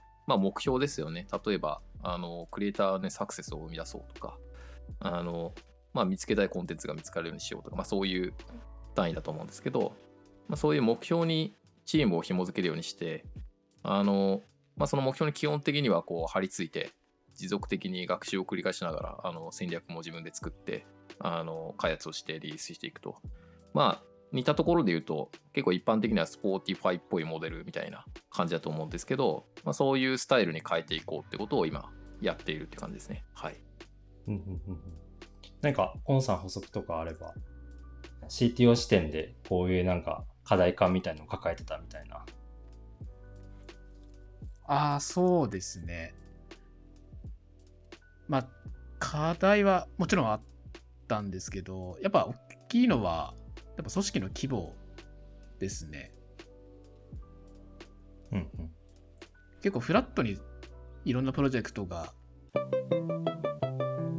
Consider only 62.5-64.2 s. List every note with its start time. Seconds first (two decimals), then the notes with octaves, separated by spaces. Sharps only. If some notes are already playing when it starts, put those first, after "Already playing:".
62.55 C2 D5
62.73 C5
62.91 E3 C5
63.10 D5
63.27 D2 E5
63.45 D5
63.62 C3 E5
63.80 D5
63.98 E3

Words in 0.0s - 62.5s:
まあ、目標ですよね。例えば、あの、クリエイターでサクセスを生み出そうとか、あの、まあ、見つけたいコンテンツが見つかるようにしようとか、まあ、そういう単位だと思うんですけど、まあ、そういう目標にチームを紐づけるようにして、あの、まあ、その目標に基本的にはこう張り付いて、持続的に学習を繰り返しながら、あの戦略も自分で作って、あの開発をしてリリースしていくと。まあ、似たところで言うと、結構一般的には Spotify っぽいモデルみたいな感じだと思うんですけど、まあ、そういうスタイルに変えていこうってことを今やっているって感じですね。はい。なんか、コンさん補足とかあれば、CTO 視点でこういうなんか課題感みたいのを抱えてたみたいな。ああ、そうですね。まあ、課題はもちろんあったんですけど、やっぱ大きいのは、やっぱ組織の規模ですね。うんうん。結構フラットにいろんなプロジェクトが